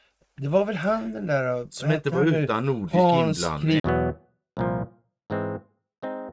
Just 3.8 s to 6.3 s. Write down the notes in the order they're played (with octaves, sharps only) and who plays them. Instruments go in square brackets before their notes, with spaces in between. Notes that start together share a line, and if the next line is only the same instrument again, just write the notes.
[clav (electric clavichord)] E2 B2 F#3 B3
C2 A#2 F3
G#2 E3 G#3 C4
G#3 C4 D#4 G#4